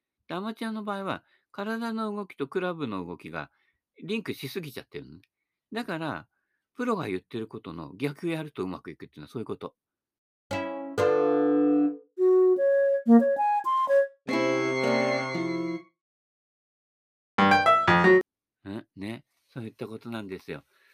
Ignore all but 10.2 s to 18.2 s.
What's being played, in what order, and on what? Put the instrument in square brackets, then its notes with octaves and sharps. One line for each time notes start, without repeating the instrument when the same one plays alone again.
[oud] C#4 E4
[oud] D3 D4 F4 [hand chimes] A4 B4
[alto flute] F#4
C#5
A#3
C#5
G#5
C6
C#5
[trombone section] C3 [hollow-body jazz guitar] C4 C#4 E4 [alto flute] C5 [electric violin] C#6 C7
[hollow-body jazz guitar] A#3 C#4 [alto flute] D5
[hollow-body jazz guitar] F3 [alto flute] E4
[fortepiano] G2
G5
E5
F2
F#3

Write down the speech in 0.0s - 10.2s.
で、アマチュアの場合は、体の動きとクラブの動きがリンクしすぎちゃってるのね。だから、プロが言ってることの逆やるとうまくいくっていうのはそういうこと。